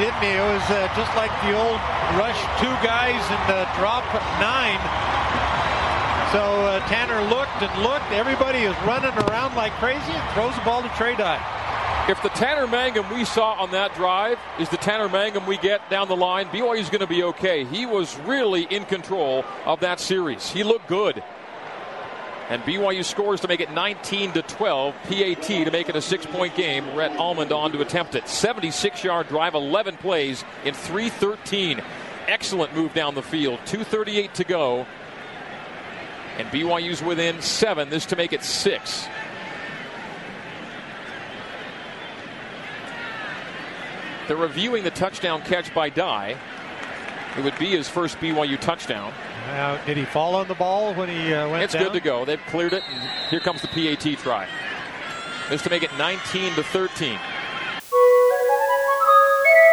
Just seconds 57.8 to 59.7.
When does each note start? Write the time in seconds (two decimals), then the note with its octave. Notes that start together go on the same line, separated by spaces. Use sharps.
57.92 B4 C#6
58.30 C#5 F#5
58.40 B4
58.49 C#5 G#5
58.59 A5
58.68 B5
58.88 C#6
59.00 E6
59.06 C#5 D#6
59.45 E5 C#7
59.55 B6